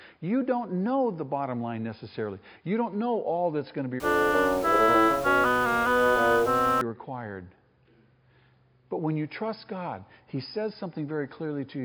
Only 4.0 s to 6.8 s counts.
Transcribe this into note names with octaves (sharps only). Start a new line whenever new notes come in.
F2 D4
F#2
G2 E4
G#2
A2
A#2
A2
C#3
B2 C#4
B3
A#3
B2 B3
A#2
B2 C4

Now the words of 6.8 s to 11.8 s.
required. But when you trust God, He says something very clearly to you.